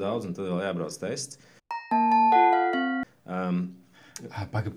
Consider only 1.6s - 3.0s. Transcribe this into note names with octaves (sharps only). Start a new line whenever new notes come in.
A#5
A#3 A5
A5
F4 A4 F#5
F5
C4 F5